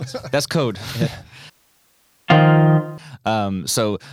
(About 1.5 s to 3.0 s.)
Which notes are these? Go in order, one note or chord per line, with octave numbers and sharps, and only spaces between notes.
D#3 F3 F4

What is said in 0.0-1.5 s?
that's code. Yeah.